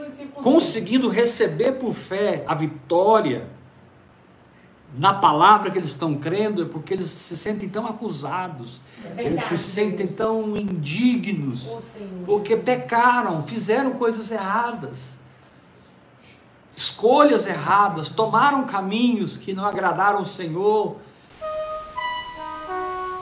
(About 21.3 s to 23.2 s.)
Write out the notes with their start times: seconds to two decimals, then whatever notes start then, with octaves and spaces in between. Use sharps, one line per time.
21.40 D#5
21.97 B5
22.35 D#4
22.67 F#4